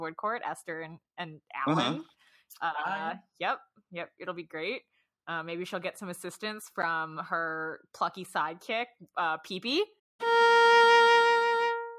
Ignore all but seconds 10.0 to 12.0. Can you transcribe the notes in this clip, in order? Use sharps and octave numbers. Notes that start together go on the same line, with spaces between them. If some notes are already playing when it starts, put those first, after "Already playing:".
A#4